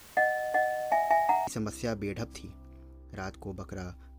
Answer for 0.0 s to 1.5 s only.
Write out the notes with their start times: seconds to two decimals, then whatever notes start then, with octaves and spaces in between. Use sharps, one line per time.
0.17 D#5 F#5
0.54 D#5 F#5
0.92 E5 G#5
1.10 E5 G#5
1.29 F#5 A#5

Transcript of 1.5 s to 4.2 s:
समस्या बेढप थी। रात को बकरा